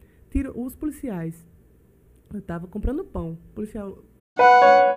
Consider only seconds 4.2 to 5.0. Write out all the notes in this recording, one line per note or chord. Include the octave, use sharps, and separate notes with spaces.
B4 F#5
C#5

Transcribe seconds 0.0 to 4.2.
Tira os policiais. Eu estava comprando pão. O policial,